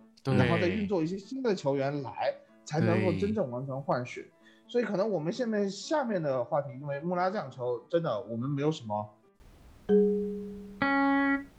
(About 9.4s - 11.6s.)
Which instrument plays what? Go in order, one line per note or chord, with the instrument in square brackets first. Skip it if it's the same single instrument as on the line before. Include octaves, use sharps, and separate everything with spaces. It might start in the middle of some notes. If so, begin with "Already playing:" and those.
[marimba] G3 G#4
[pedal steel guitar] C#4